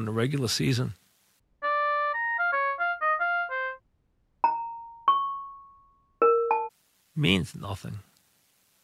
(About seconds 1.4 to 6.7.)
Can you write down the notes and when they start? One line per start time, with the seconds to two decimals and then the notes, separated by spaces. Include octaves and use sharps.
1.63 D5
2.13 A#5
2.39 F5
2.52 C#5
2.79 F5
3.01 D#5
3.20 F5
3.50 C5
4.44 A#5
5.08 C#6
6.22 A#4
6.51 A5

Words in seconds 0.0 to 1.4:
the regular season,